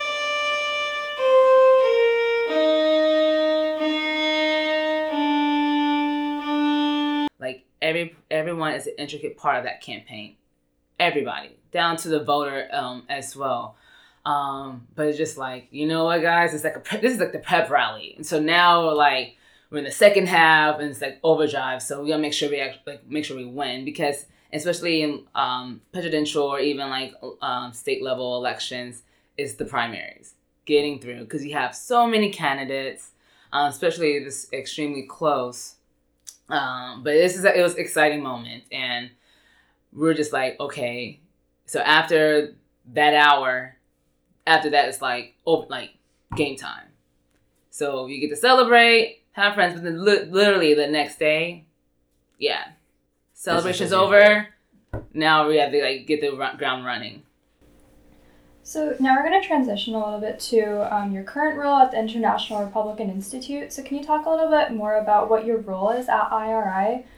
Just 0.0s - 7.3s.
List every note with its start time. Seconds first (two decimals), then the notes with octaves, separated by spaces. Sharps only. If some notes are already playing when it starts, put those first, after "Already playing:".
Already playing: D5
1.18 C5
1.83 A#4
2.48 D#4
3.78 D#4
5.09 D4
6.39 D4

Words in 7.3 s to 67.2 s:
Like every everyone is an intricate part of that campaign. Everybody, down to the voter um, as well. Um, but it's just like you know what, guys? It's like a pre- this is like the prep rally, and so now we're like we're in the second half, and it's like overdrive. So we gotta make sure we actually like make sure we win because especially in um, presidential or even like um, state level elections, is the primaries getting through because you have so many candidates, um, especially this extremely close. Um, but this is a, it was an exciting moment, and we are just like, okay. So after that hour, after that it's like oh, like game time. So you get to celebrate, have friends, but then li- literally the next day, yeah, celebration's over. Now we have to like get the ru- ground running. So now we're going to transition a little bit to um, your current role at the International Republican Institute. So can you talk a little bit more about what your role is at IRI